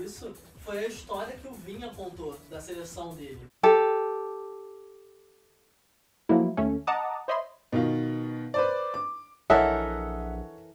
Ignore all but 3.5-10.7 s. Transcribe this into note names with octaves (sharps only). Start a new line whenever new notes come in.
G4 A4
F3 F#3 A3 A#3 E4
D#2 A3 C#4
D#5 F#5 A5 A#5 D6 D#6
C5 C#5 D#5 E5 B5 C6
B2 D#3 F4
B4 C5 D5
D6
A#1 E3 A4 A#4 C#5 D#5 E5 F#5